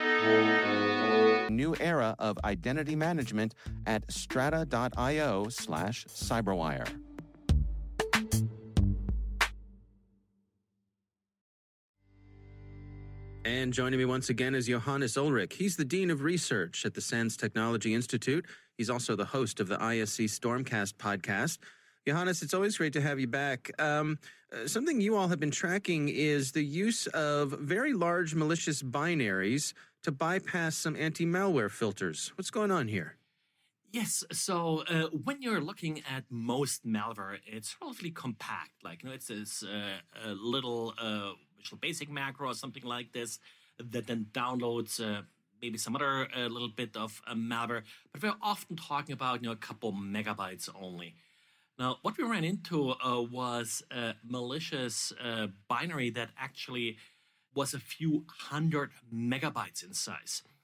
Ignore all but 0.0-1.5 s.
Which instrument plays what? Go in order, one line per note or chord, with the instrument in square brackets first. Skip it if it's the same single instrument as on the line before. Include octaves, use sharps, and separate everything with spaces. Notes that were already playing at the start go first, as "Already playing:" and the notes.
Already playing: [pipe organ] B3 D#4 A4 D#5
[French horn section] A2
[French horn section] G#2 [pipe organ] B3 F#4 B4
[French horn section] A2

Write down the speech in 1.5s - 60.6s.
new era of identity management at strata.io slash cyberwire. And joining me once again is Johannes Ulrich. He's the Dean of Research at the SANS Technology Institute. He's also the host of the ISC Stormcast podcast. Johannes, it's always great to have you back. Um, uh, something you all have been tracking is the use of very large malicious binaries to bypass some anti malware filters. What's going on here? Yes, so uh, when you're looking at most malware, it's relatively compact. Like, you know, it's this uh, little uh, Basic macro or something like this that then downloads uh, maybe some other little bit of malware. But we're often talking about you know a couple megabytes only. Now, what we ran into uh, was a malicious uh, binary that actually was a few hundred megabytes in size.